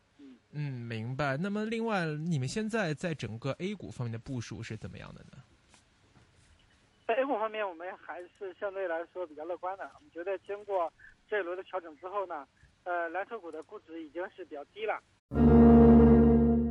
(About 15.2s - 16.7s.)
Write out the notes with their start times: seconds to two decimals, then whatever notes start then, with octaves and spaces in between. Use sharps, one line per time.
15.33 D2 A#3